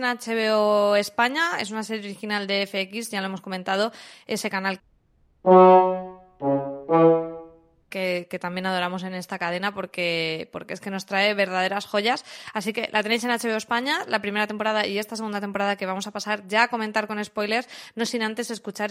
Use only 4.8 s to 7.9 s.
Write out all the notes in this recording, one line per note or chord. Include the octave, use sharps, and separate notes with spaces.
F#3
C#3
E3